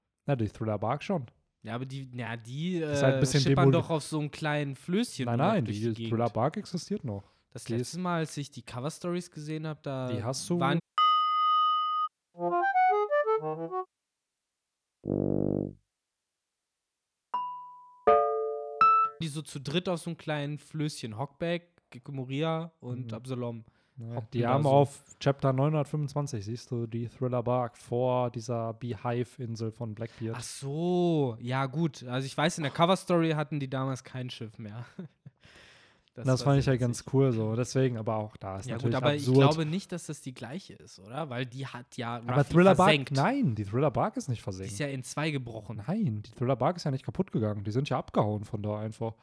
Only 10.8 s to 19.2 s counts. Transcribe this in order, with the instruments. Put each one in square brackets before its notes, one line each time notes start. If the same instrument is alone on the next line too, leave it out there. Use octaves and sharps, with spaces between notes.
[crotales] D#6
[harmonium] F3
F4
G5
F#5
G#4
D5
A4
D#3
E3
F#4
[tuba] G1
[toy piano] B5
A4 D5 F5
[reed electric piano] E6